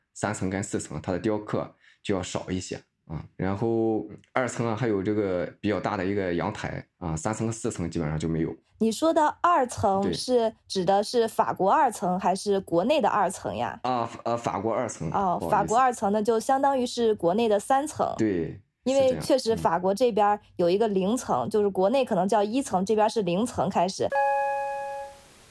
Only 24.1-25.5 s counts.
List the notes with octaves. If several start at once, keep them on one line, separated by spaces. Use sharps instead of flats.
C#5 G#5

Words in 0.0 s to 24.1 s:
三层跟四层，它的雕刻就要少一些啊。然后二层啊，还有这个比较大的一个阳台啊。三层和四层基本上就没有。你说的二层是指的是法国二层还是国内的二层呀？啊呃，法国二层。哦，法国二层呢，就相当于是国内的三层。对。因为确实，法国这边有一个零层，就是国内可能叫一层，这边是零层开始。